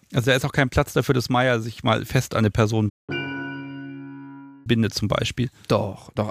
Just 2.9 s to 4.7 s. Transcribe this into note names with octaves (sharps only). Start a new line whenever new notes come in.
C#3 F4 F#6 D7 F7